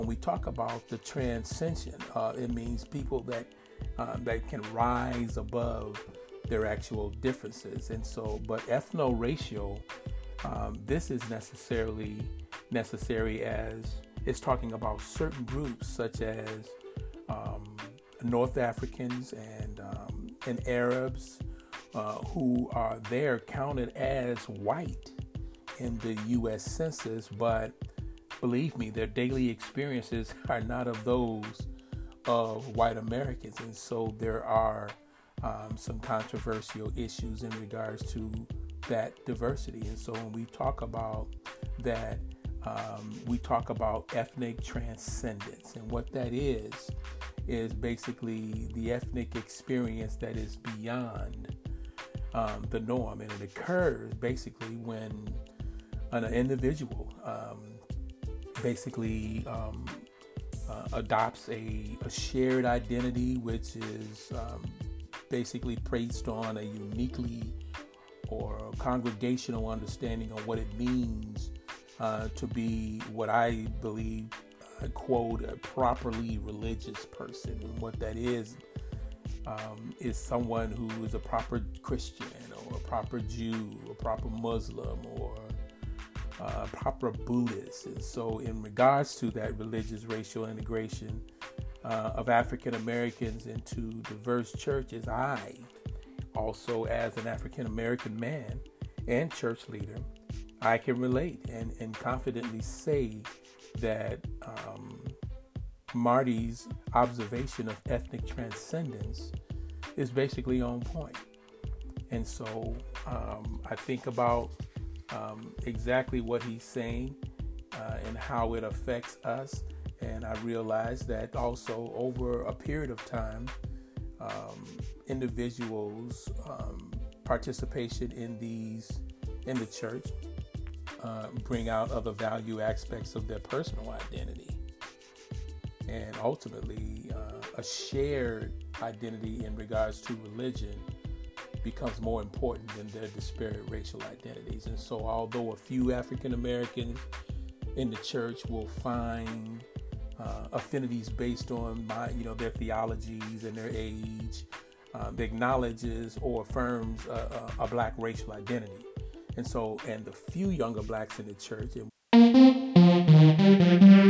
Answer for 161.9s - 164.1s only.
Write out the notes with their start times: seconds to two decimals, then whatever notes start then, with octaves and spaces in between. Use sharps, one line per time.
162.13 A#3
162.34 C4
162.76 F3
163.08 D#3
163.39 G3
163.60 F3
163.81 G3